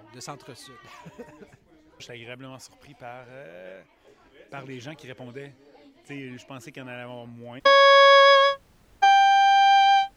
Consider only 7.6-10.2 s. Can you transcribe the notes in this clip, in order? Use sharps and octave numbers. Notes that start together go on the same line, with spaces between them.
C#5
G5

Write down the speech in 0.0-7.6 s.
de centre-sud. Je suis agréablement surpris par, euh, par les gens qui répondaient. Tu sais, je pensais qu'il y en allait avoir moins.